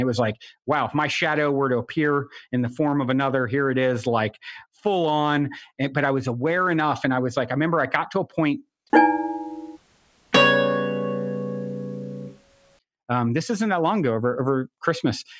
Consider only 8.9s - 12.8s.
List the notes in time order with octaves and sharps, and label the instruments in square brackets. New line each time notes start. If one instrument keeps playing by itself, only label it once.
[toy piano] D#4 E4 B4 D5 G#5 A#5
[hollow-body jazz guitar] C#3 G3 B3 [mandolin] C#5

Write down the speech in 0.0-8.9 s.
It was like, wow, if my shadow were to appear in the form of another, here it is, like full on. But I was aware enough. And I was like, I remember I got to a point,